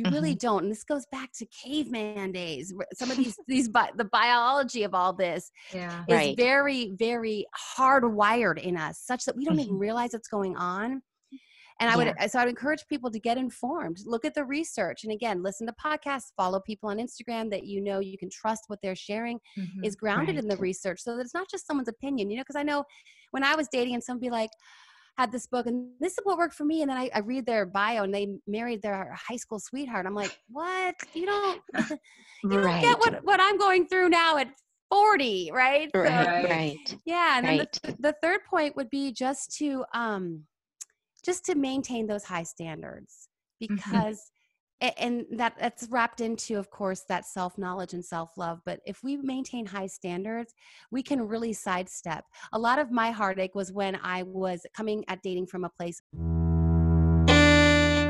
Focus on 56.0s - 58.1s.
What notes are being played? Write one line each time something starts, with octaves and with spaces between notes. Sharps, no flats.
E2
D4